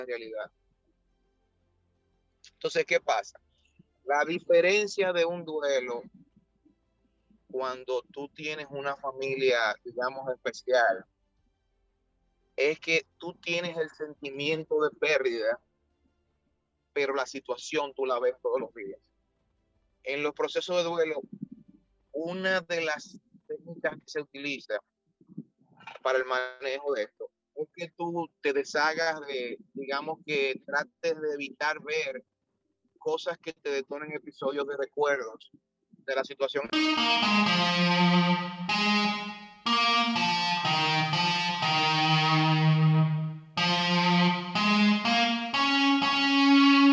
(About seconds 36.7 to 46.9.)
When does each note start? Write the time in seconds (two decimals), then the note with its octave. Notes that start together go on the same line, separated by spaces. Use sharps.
36.73 D#4
36.97 A#3
37.22 G#3
37.46 F3
38.69 G#3
39.66 A#3
40.16 F3
40.65 D#3
41.13 F3
41.62 D#3
43.57 F3
44.55 G#3
45.05 A#3
45.54 C#4
46.03 C#4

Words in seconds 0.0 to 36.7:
realidad. Entonces, ¿qué pasa? La diferencia de un duelo cuando tú tienes una familia, digamos, especial, es que tú tienes el sentimiento de pérdida pero la situación tú la ves todos los días. En los procesos de duelo, una de las técnicas que se utiliza para el manejo de esto es que tú te deshagas de, digamos que trates de evitar ver cosas que te detonen episodios de recuerdos de la situación